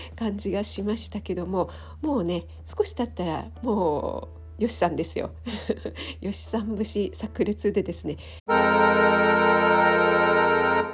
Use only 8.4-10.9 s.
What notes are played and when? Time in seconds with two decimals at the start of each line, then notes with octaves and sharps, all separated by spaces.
8.49 F2 G#3 A4 A#4 G5 A#5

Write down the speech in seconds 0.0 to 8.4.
感じがしましたけどももうね少し経ったらもうよしさんですよ。よしさん節炸裂でですね